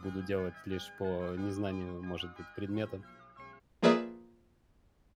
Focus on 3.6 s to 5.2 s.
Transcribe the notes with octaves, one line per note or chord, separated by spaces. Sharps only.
F3 A#3 G#4 B4 D5 E5